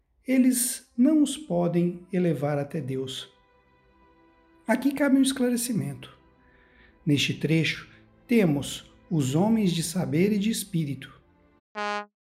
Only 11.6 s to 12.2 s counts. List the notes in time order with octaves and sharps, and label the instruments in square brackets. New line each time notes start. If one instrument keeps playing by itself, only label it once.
[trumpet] G#3